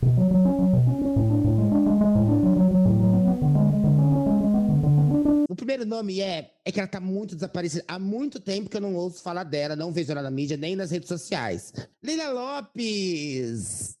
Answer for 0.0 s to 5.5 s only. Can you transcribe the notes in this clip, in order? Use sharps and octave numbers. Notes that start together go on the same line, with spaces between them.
B2
F#3
F#3
C#4
F#3
B2
C#4
C#4
A2
D4
A2
G#3
D4
G#3
G#3
A2
D4
F#3
F#3
F#3
A2
F#3
B3
B3
D3
G#3
G#3
D3
C#4
C#4
G#3
G#3
B3
D3
D3
B3
D4
D4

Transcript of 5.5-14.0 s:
O primeiro nome é. É que ela tá muito desaparecida. Há muito tempo que eu não ouço falar dela, não vejo ela na mídia, nem nas redes sociais. Leila Lopes!